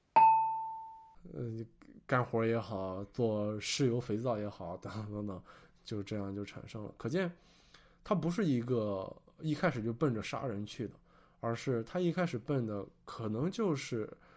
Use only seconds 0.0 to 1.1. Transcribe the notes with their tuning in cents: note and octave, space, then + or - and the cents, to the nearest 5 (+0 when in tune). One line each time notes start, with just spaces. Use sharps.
A5 +20